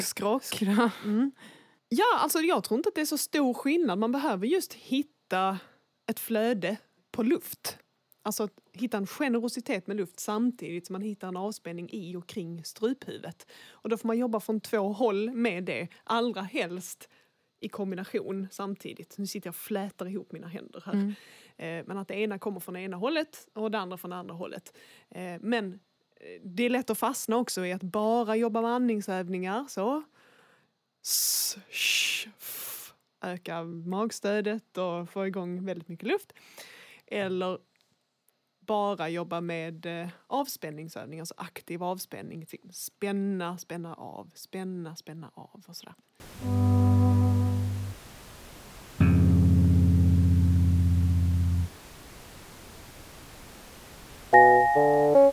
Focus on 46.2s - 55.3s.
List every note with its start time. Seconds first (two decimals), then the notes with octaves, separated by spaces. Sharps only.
46.39 G2 B3
49.00 F2 G#2 C#3
54.33 B2 F5 G#5 A#6
54.76 D3
55.15 C#4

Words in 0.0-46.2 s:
skrock. skra... Mm. Ja, alltså jag tror inte att det är så stor skillnad. Man behöver just hitta ett flöde på luft. Alltså att hitta en generositet med luft samtidigt som man hittar en avspänning i och kring struphuvudet. Och då får man jobba från två håll med det, allra helst i kombination samtidigt. Nu sitter jag och flätar ihop mina händer här. Mm. Eh, Men att det ena kommer från ena hållet och det andra från det andra hållet. Eh, Men eh, det är lätt att fastna också i att bara jobba med andningsövningar. Så. S, sh, f, öka magstödet och få igång väldigt mycket luft. Eller bara jobba med eh, avspänningsövningar, alltså aktiv avspänning. Till- Spänna, spänna av, spänna, spänna av och sådär.